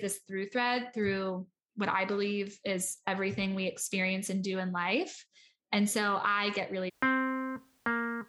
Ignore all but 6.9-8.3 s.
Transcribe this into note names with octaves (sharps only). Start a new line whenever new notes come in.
C4
A#3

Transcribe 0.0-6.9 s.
this through thread through what I believe is everything we experience and do in life. And so I get really